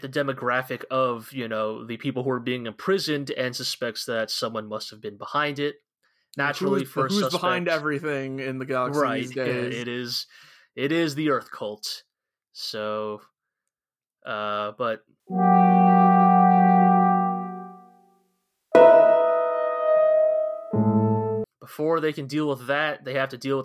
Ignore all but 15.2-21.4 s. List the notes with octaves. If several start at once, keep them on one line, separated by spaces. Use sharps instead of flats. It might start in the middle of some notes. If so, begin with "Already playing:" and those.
F#3 A#3 F#4 G4
B4 D#5 E5 A#5 F#6
A2 G#3 A4